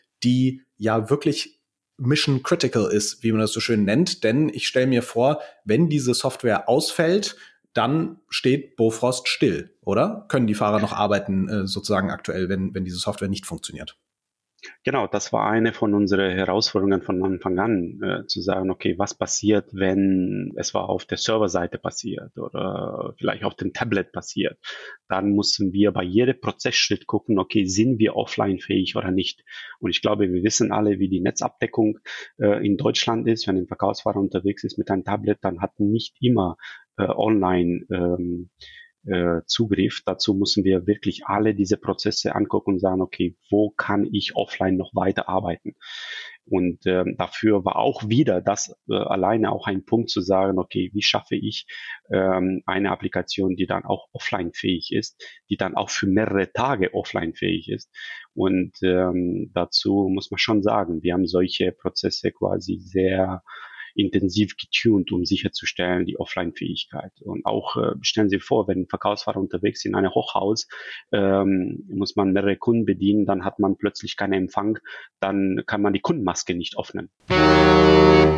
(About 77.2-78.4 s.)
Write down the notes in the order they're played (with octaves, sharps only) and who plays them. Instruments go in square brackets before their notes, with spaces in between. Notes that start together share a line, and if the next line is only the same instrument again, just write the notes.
[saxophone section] D#2 [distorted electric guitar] F#3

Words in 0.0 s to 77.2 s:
die ja wirklich mission critical ist, wie man das so schön nennt. Denn ich stelle mir vor, wenn diese Software ausfällt, dann steht Bofrost still, oder? Können die Fahrer noch arbeiten, äh, sozusagen aktuell, wenn, wenn diese Software nicht funktioniert? Genau, das war eine von unseren Herausforderungen von Anfang an, äh, zu sagen, okay, was passiert, wenn es war auf der Serverseite passiert oder vielleicht auf dem Tablet passiert. Dann mussten wir bei jedem Prozessschritt gucken, okay, sind wir offline fähig oder nicht. Und ich glaube, wir wissen alle, wie die Netzabdeckung äh, in Deutschland ist. Wenn ein Verkaufsfahrer unterwegs ist mit einem Tablet, dann hat nicht immer äh, online ähm, äh, Zugriff. Dazu müssen wir wirklich alle diese Prozesse angucken und sagen, okay, wo kann ich offline noch weiter arbeiten? Und ähm, dafür war auch wieder das äh, alleine auch ein Punkt zu sagen, okay, wie schaffe ich ähm, eine Applikation, die dann auch offline fähig ist, die dann auch für mehrere Tage offline fähig ist. Und ähm, dazu muss man schon sagen, wir haben solche Prozesse quasi sehr intensiv getuned, um sicherzustellen die Offline-Fähigkeit. Und auch äh, stellen Sie vor, wenn Verkaufsfahrer unterwegs in einem Hochhaus, ähm, muss man mehrere Kunden bedienen, dann hat man plötzlich keinen Empfang, dann kann man die Kundenmaske nicht öffnen.